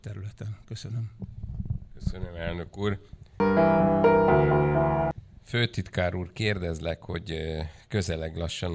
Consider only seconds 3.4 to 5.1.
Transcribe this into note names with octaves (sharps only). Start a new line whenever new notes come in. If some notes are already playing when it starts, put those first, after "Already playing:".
Already playing: G2 A#4
E3
G2
E3 A#4
D2
D2
E3